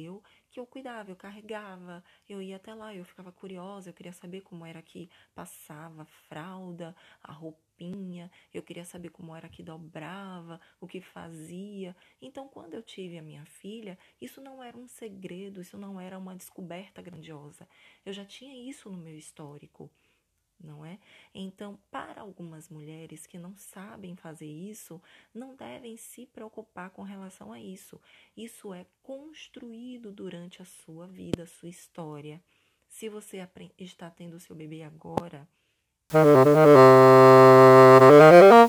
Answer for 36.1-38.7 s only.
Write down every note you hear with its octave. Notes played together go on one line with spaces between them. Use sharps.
D#3
D3
C3
D3
D#3
D3
C3
C3
D3
D#3
F3
G3
A#3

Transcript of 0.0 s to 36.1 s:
eu, que eu cuidava, eu carregava, eu ia até lá, eu ficava curiosa, eu queria saber como era que passava a fralda, a roupinha, eu queria saber como era que dobrava, o que fazia. Então, quando eu tive a minha filha, isso não era um segredo, isso não era uma descoberta grandiosa. Eu já tinha isso no meu histórico não é? Então, para algumas mulheres que não sabem fazer isso, não devem se preocupar com relação a isso. Isso é construído durante a sua vida, a sua história. Se você está tendo seu bebê agora